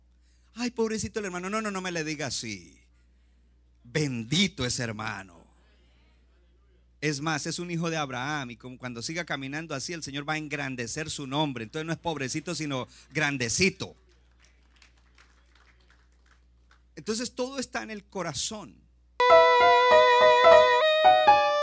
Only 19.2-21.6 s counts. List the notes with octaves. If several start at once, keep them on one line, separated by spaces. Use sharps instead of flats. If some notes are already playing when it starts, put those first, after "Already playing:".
Already playing: B4
E5
F5
D#5
D#5
E5
D#5
D#5
F#5
D5 G#5